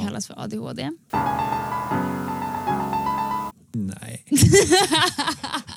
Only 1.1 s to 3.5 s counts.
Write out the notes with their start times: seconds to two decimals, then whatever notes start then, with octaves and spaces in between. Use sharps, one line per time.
1.13 E1 D#2 C#3 A5
1.26 G#5
1.39 A5
1.52 A5
1.72 B5
1.91 F#2 C#3 F#3 B3 A5
2.28 A5
2.42 A5
2.55 A5
2.67 C#2 C#3 F#3 G#5
2.80 A5
2.93 A5
3.06 B5
3.18 A5
3.31 B5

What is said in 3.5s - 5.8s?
nej.